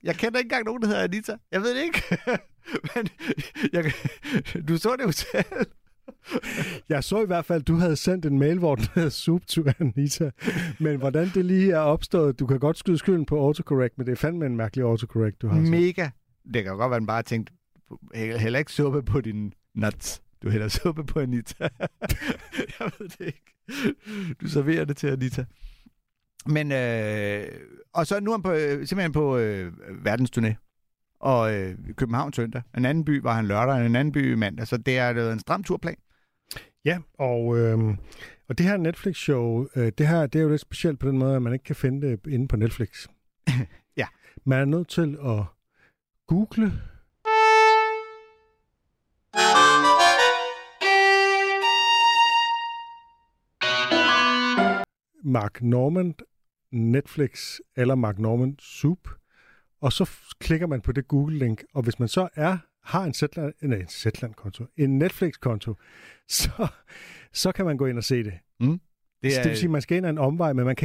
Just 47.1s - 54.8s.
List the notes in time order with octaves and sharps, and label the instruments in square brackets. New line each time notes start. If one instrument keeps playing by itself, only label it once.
[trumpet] A4
[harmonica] F#3 A3 G#5
D3 C5 D6
D5 B5
F4 C#5 G5
B4 F#5 A#5
[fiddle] G4
A#5
[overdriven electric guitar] F#4 D#5
[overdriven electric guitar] B3 [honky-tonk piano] E4
[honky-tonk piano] C6 D6 G#6
G3 F5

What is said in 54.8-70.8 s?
Mark Norman Netflix eller Mark Norman Soup, og så klikker man på det Google-link, og hvis man så er har en Zetland, nej, en Zetland-konto, en Netflix-konto, så, så kan man gå ind og se det. Det, er, det vil sige, at man skal ind ad en omvej, men man kan